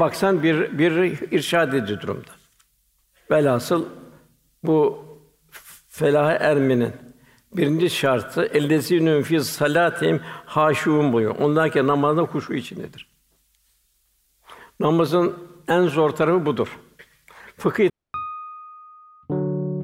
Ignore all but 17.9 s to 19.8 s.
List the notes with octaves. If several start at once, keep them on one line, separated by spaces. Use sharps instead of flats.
D#6
D3 F#3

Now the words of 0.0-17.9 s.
baksan bir bir irşad edici durumda. Velhasıl bu felaha ermenin birinci şartı ellezînû fî salâtihim hâşûn buyuruyor. Onlar ki namazda huşu içindedir. Namazın en zor tarafı budur. Fıkıh